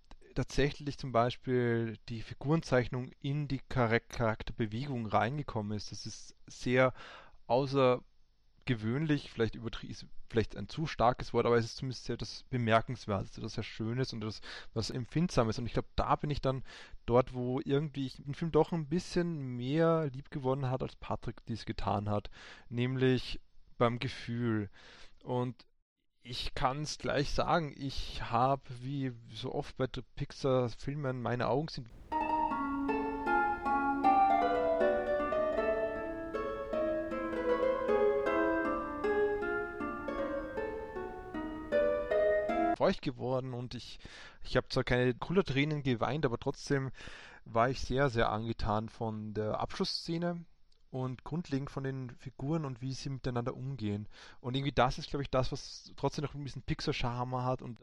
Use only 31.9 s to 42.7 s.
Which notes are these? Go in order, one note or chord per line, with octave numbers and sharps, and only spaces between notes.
D#4 A#5
A5
A#5
C#4
A4 A5
F4 G#5
C#4 G#5
D4 G5
F5
B4
E5
F#4 D5
D5
D4
D#5
D#5
A4 E5
E4
A4 C#5
E4 D#5
E4 C5
C5
B4
B4 C#5
C5
G#4 C#5
E4 C5
D4
G#4
F4
D4
C#5
D#4 C5
A4
F#4
D#4
B4 D5
G#4 D#5
E4 F5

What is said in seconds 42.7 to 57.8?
feucht geworden und ich, ich habe zwar keine Kullertränen geweint, aber trotzdem war ich sehr, sehr angetan von der Abschlussszene, und grundlegend von den Figuren und wie sie miteinander umgehen. Und irgendwie das ist, glaube ich, das, was trotzdem noch ein bisschen Pixar-Charme hat und